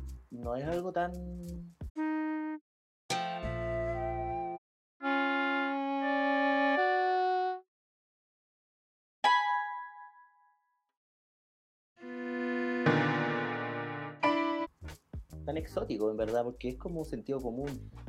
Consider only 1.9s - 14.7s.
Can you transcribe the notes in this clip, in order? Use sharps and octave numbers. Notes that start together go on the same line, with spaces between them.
D#4
F3 A3 G5
A#1 E5
G5
C#4 F4
D5
F#4
G#5 B5
B3 F4
A#2 D3 D#3
D4 E4 B5 D7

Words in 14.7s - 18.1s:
tan exótico en verdad porque es como un sentido común